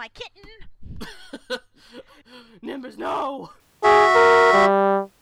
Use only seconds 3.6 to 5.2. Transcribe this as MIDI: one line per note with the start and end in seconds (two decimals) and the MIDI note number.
3.84 4.65 66
3.84 4.05 68
3.84 4.65 76
4.15 4.52 70
4.53 5.01 55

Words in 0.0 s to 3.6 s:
my kitten. Nimbus, no.